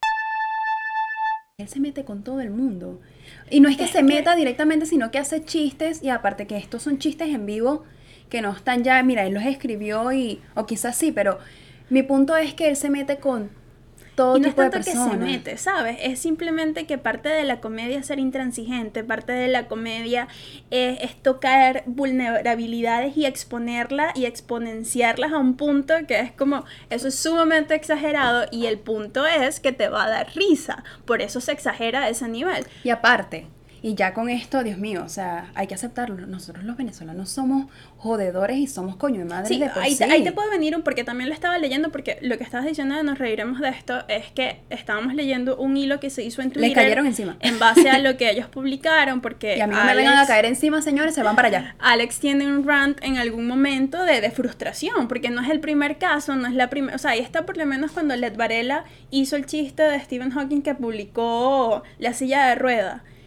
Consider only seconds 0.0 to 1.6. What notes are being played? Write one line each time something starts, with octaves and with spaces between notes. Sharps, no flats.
A5